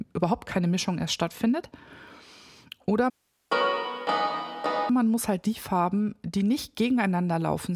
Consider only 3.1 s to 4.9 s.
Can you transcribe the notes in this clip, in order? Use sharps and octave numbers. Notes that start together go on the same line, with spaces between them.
B3 F#4 A#4 C#5
E3 B3 D#4
E3 B3 D#4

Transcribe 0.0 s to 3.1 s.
überhaupt keine Mischung erst stattfindet. Oder